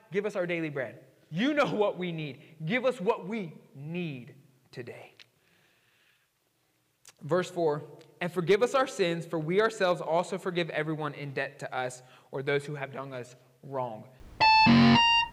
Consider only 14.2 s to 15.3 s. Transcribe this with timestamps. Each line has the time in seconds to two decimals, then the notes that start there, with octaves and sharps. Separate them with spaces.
14.42 A5
14.67 C#3 A#3
14.95 A#5